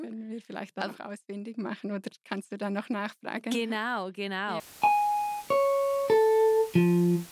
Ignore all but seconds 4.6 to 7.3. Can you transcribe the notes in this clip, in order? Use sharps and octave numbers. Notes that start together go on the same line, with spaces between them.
G#5
C#5
A4
F3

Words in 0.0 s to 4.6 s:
Können wir vielleicht auch Aber, ausfindig machen oder kannst du dann noch nachfragen? Genau, genau.